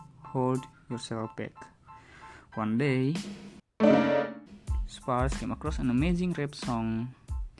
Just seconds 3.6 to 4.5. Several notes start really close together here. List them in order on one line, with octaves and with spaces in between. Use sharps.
A3 D4 D#4 C#3 A#3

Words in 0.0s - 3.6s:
hold yourself back. One day,